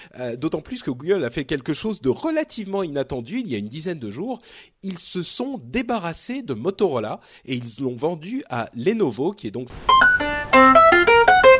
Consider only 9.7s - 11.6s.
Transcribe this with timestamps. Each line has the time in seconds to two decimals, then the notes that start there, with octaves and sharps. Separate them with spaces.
9.89 C6
10.01 F#6
10.20 D4
10.53 C4
10.75 E5
10.92 F4
11.07 A#4
11.28 F#5
11.44 C5